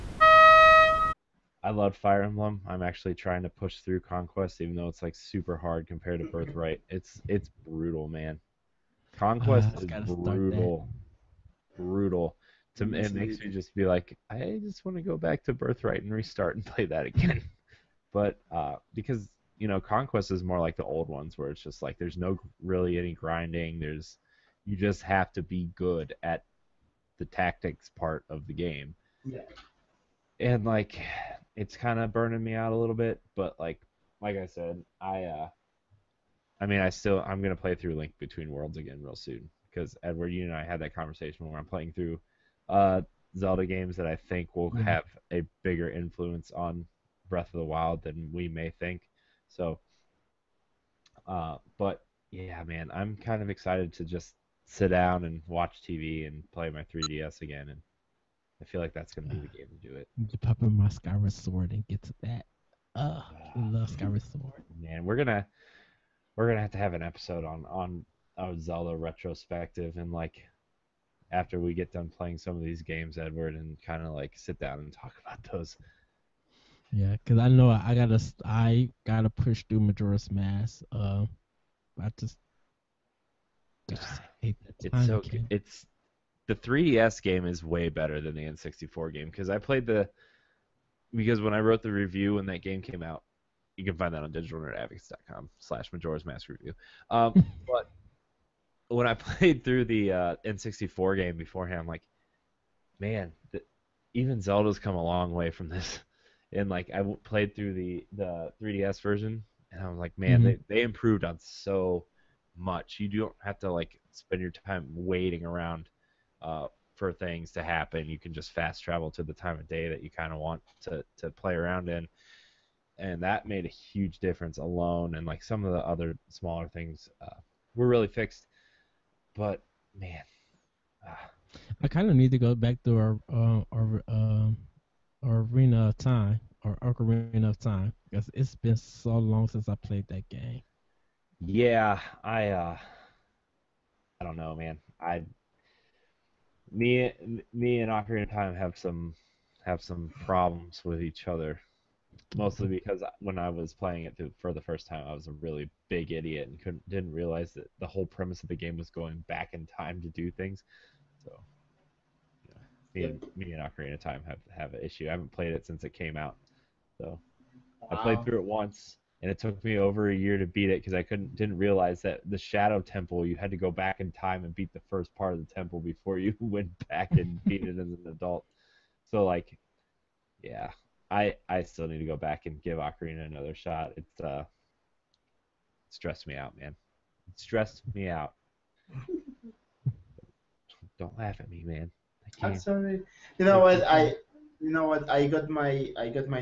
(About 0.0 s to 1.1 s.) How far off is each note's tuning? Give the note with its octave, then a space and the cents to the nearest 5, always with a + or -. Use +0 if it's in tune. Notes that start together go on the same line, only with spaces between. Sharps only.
D#5 +40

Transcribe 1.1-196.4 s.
I love Fire Emblem. I'm actually trying to push through Conquest even though it's like super hard compared to Birthright. It's it's brutal, man. Conquest Uh, is brutal. Brutal. To, it Indeed. makes me just be like, I just want to go back to Birthright and restart and play that again. but uh, because you know, Conquest is more like the old ones where it's just like there's no really any grinding. There's you just have to be good at the tactics part of the game. Yeah. And like it's kind of burning me out a little bit, but like like I said, I uh I mean, I still I'm going to play through Link Between Worlds again real soon because Edward you and I had that conversation where I'm playing through uh Zelda games that I think will Mhm. have a bigger influence on Breath of the Wild than we may think. So, uh, but yeah, man, I'm kind of excited to just sit down and watch TV and play my 3DS again, and I feel like that's gonna be the game to do it. I'm just my Skyward Sword and get to that. Uh, I love Skyward Sword. Man, we're gonna we're gonna have to have an episode on on a Zelda retrospective and like after we get done playing some of these games, Edward, and kind of like sit down and talk about those. Yeah, cause I know I gotta I gotta push through Majora's Mask. Uh, I just, I just hate that It's so again. it's the 3DS game is way better than the N64 game because I played the because when I wrote the review when that game came out, you can find that on digitalnerdadvocates.com slash Majora's Mask review. Um, but when I played through the uh, N64 game beforehand, I'm like, man, the, even Zelda's come a long way from this. And like I w- played through the the 3DS version, and I was like, man, Mhm. they they improved on so much. You don't have to like spend your time waiting around uh, for things to happen. You can just fast travel to the time of day that you kind of want to to play around in, and that made a huge difference alone. And like some of the other smaller things uh, were really fixed, but man. ah, I kind of need to go back to our uh, our um our Arena of Time or Ocarina of Time because it's been so long since I played that game. Yeah, I uh I don't know, man. I me me and Ocarina of Time have some have some problems with each other. Mostly because when I was playing it for the first time, I was a really big idiot and couldn't didn't realize that the whole premise of the game was going back in time to do things. So, know, me and me and Ocarina of Time have have an issue. I haven't played it since it came out, so I played through it once, and it took me over a year to beat it because I couldn't didn't realize that the Shadow Temple you had to go back in time and beat the first part of the temple before you went back and beat it as an adult. So like, yeah, I I still need to go back and give Ocarina another shot. It's uh, it stressed me out, man. It stressed me out. Don't laugh at me, man. I I'm sorry. You know what? I you know what? I got my I got my